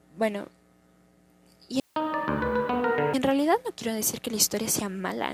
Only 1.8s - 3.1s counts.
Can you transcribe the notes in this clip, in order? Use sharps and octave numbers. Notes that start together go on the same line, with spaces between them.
D#4
D5
D2
B4
B4
B3
A#4
D3